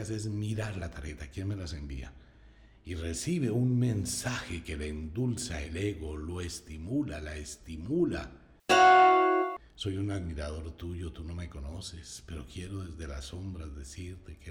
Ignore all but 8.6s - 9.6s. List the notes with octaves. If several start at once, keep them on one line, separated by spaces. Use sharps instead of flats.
E4 F#4 C#5 F5 F#5